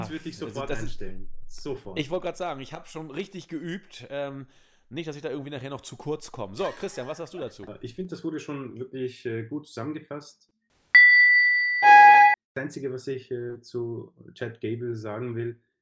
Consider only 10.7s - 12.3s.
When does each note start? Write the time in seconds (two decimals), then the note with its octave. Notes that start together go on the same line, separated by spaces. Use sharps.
10.95 B6
11.84 G#5